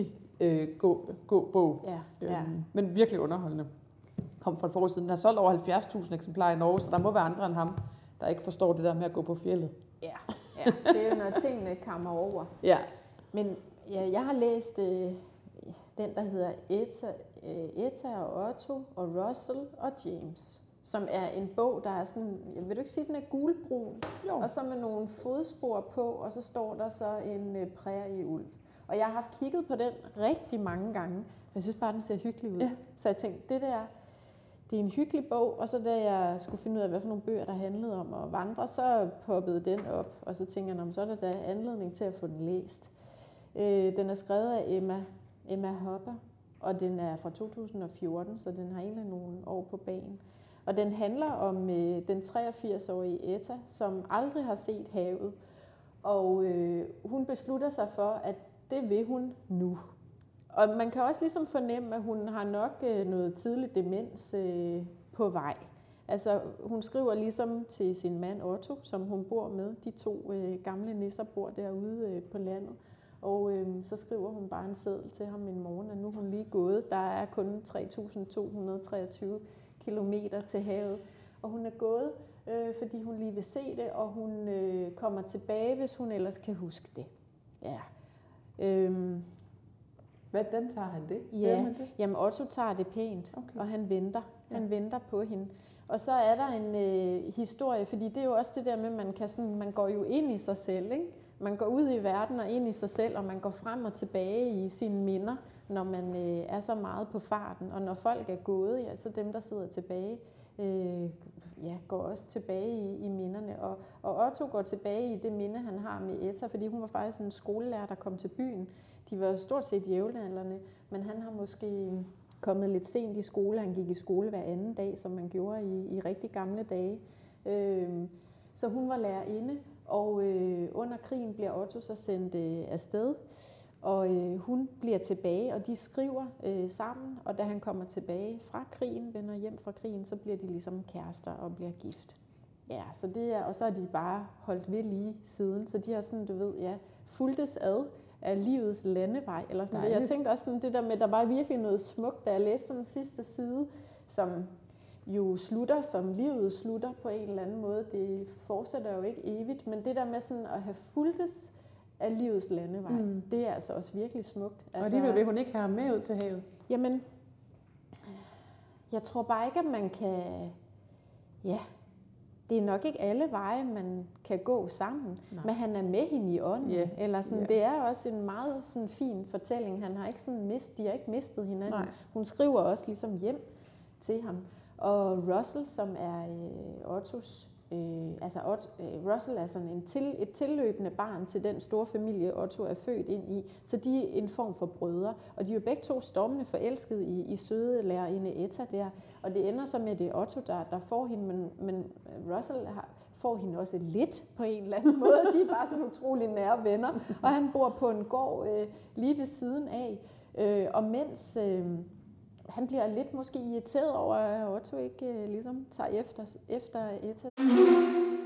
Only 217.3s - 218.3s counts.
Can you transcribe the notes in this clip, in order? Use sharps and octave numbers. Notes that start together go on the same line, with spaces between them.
C4
B3
F#4
F4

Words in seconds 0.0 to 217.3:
anti-gå-bog, Ja, ja. øhm, men virkelig underholdende. Kom for et par år siden. Den har solgt over 70.000 eksemplarer i Norge, så der må være andre end ham, der ikke forstår det der med at gå på fjellet. Ja, ja. det er jo, når tingene kommer over. Ja, Men ja, jeg har læst øh, den, der hedder Eta, øh, Eta og Otto og Russell og James, som er en bog, der er sådan, jeg vil du ikke sige, den er gulbrun, Jo. og så med nogle fodspor på, og så står der så en øh, prærieulv. Og jeg har haft kigget på den rigtig mange gange. Jeg synes bare, den ser hyggelig ud. Ja. Så jeg tænkte, det der, det er en hyggelig bog, og så da jeg skulle finde ud af, hvad for nogle bøger, der handlede om at vandre, så poppede den op, og så tænker jeg, "Nå, men så er der da anledning til at få den læst. Øh, den er skrevet af Emma, Emma Hopper, og den er fra 2014, så den har egentlig nogle år på banen. Og den handler om øh, den 83-årige Etta, som aldrig har set havet. Og øh, hun beslutter sig for, at det vil hun nu. Og man kan også ligesom fornemme, at hun har nok øh, noget tidlig demens øh, på vej. Altså, hun skriver ligesom til sin mand Otto, som hun bor med. De to øh, gamle nisser bor derude øh, på landet. Og øh, så skriver hun bare en seddel til ham en morgen, at nu er hun lige gået. Der er kun 3.223 kilometer til havet. Og hun er gået, øh, fordi hun lige vil se det, og hun øh, kommer tilbage, hvis hun ellers kan huske det. Ja. Øhm, Hvordan tager han det? Ja, det? jamen Otto tager det pænt, okay. og han venter. Han Ja. venter på hende. Og så er der en øh, historie, fordi det er jo også det der med, at man, kan sådan, man går jo ind i sig selv. Ikke? Man går ud i verden og ind i sig selv, og man går frem og tilbage i sine minder, når man øh, er så meget på farten. Og når folk er gået, ja, så dem, der sidder tilbage, øh, ja, går også tilbage i, i minderne. Og, og Otto går tilbage i det minde, han har med Etta, fordi hun var faktisk en skolelærer, der kom til byen. De var stort set jævnaldrende, men han har måske kommet lidt sent i skole. Han gik i skole hver anden dag, som man gjorde i, i rigtig gamle dage. Øh, så hun var lærerinde, og øh, under krigen bliver Otto så sendt øh, afsted. Og øh, hun bliver tilbage, og de skriver øh, sammen, og da han kommer tilbage fra krigen, vender hjem fra krigen, så bliver de ligesom kærester og bliver gift. Ja, så det er, og så er de bare holdt ved lige siden, så de har sådan, du ved, ja, fuldtes ad af livets landevej, eller sådan det. Jeg tænkte også sådan det der med, der var virkelig noget smukt, da jeg læste sådan den sidste side, som jo slutter, som livet slutter på en eller anden måde. Det fortsætter jo ikke evigt, men det der med sådan at have fuldtes af livets landevej, Mm. det er altså også virkelig smukt. Og alligevel vil hun ikke have ham med ud til havet. Jamen, jeg tror bare ikke, at man kan... Ja, det er nok ikke alle veje, man kan gå sammen, Nej. men han er med hende i ånden. Ja. Eller sådan, Ja. Det er også en meget sådan, fin fortælling. Han har ikke sådan mist, de har ikke mistet hinanden. Nej. Hun skriver også ligesom hjem til ham. Og Russell, som er øh, Ottos... Øh, altså Otto, øh, Russell er sådan en til, et tilløbende barn til den store familie, Otto er født ind i. Så de er en form for brødre. Og de er jo begge to stormende forelskede i, i søde lærerinde Etta der. Og det ender så med, at det er Otto, der, der får hende, men, men Russell har, får hende også lidt på en eller anden måde. De er bare sådan utrolig nære venner. Og han bor på en gård øh, lige ved siden af. Øh, og mens... Øh, han bliver lidt måske irriteret over, at Otto ikke øh, ligesom tager efter, efter Etta,